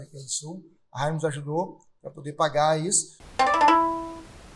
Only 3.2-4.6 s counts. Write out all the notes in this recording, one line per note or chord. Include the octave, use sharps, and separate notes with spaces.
C4
D5
E4
D4
E4